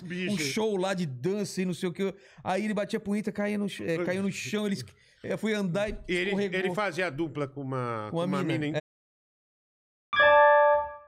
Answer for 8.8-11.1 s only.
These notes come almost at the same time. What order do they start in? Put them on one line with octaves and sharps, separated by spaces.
D6 G#6 D5 A5